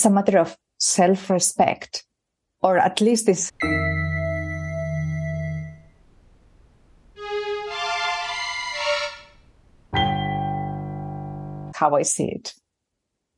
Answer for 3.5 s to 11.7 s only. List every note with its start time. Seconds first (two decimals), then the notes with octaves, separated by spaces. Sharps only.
3.60 F2 D#3 E5 B6 C7
7.14 G#4
7.65 F5 A5 C6 D6
8.16 B5 C7
8.69 D5 A#5 C#6 D6 E6 F6
9.93 G1 G5 B6 G7